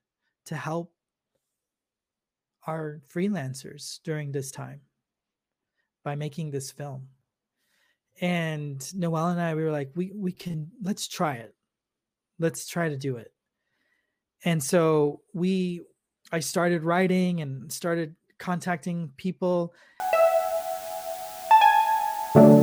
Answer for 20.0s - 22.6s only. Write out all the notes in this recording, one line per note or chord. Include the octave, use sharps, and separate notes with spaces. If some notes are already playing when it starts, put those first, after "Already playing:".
Already playing: F#5 G#5
E5
A5
G#5
D3 F#3 A3 D4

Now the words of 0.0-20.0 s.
to help our freelancers during this time by making this film. And Noel and I, we were like, we we can let's try it. Let's try to do it. And so we I started writing and started contacting people